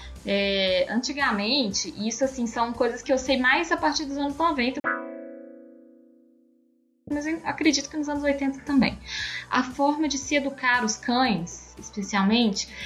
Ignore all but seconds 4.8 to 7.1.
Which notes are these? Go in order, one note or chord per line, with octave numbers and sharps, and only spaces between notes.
B3 C#4 E4 C5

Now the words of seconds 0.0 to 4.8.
É, antigamente, isso assim são coisas que eu sei mais a partir dos anos 90,